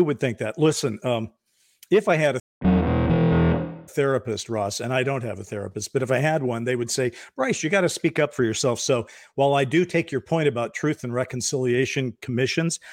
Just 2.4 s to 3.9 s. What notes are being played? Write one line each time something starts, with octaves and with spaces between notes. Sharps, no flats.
E2 F#3
B2
B2 E3
E2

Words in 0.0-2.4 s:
would think that? Listen, um, if I had a